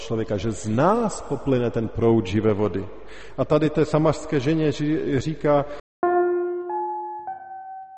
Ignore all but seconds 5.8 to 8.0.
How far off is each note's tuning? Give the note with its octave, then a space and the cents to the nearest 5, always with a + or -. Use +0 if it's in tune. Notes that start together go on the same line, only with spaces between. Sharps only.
F4 +20
G#5 +45
G5 -40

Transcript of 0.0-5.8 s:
člověka, že z nás poplyne ten proud živé vody. A tady té samařské ženě říká,